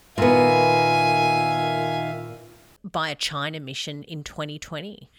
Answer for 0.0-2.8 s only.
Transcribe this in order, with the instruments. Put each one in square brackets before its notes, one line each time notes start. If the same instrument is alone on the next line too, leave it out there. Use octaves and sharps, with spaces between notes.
[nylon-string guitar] A#2 B3 [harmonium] D#3 E5 F5 [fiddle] G#5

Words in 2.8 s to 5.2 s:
by a China mission in 2020.